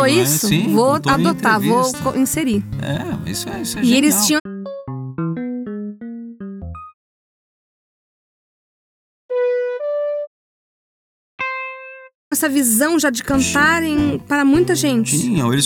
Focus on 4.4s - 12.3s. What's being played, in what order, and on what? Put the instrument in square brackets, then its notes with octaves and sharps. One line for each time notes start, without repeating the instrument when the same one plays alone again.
[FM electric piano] G3
C#5
C3
E3
B3
G#3
A#3
G3
E2
D#6
[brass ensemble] B4
D5
[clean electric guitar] C5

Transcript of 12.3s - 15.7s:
essa visão já de cantarem para muita gente. Tinham, eles